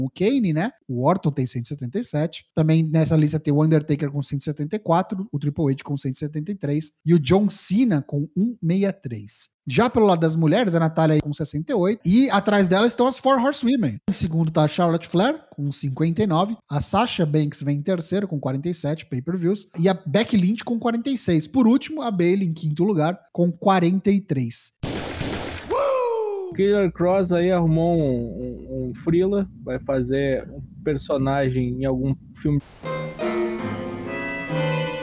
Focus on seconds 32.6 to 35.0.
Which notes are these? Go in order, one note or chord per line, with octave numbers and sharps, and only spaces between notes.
D#2 C5
A3 F4 A#4 D#5
F2 G#2 B2 F3 C4
C#3 E5
D#2 D#3 D4 B4 C5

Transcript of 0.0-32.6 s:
o Kane, né? O Orton tem 177. Também nessa lista tem o Undertaker com 174, o Triple H com 173 e o John Cena com 163. Já pelo lado das mulheres, a Natália com 68. E atrás dela estão as Four Horsewomen. Em segundo tá a Charlotte Flair, com 59. A Sasha Banks vem em terceiro, com 47 pay-per-views. E a Becky Lynch com 46. Por último, a Bailey em quinto lugar, com 43. Killer Cross aí arrumou um, um, um freela, vai fazer um personagem em algum filme